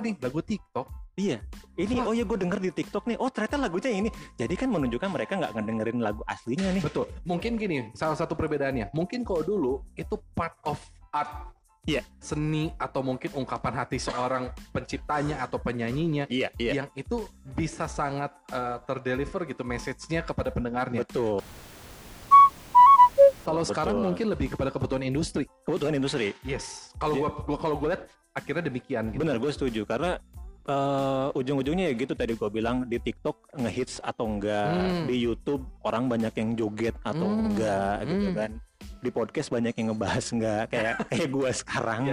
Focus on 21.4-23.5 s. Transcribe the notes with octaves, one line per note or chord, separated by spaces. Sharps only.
C#6
B5
C#6
B5
C#5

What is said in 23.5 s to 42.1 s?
kalau sekarang mungkin lebih kepada kebutuhan industri kebutuhan industri. yes kalau Iya. gua, gua kalau gue lihat akhirnya demikian gitu Bener, gue setuju karena eh, ujung-ujungnya ya gitu tadi gue bilang di TikTok ngehits atau enggak, Hmm. di YouTube orang banyak yang joget atau Hmm. enggak gitu Hmm. kan. Di podcast banyak yang ngebahas enggak kayak kayak gue sekarang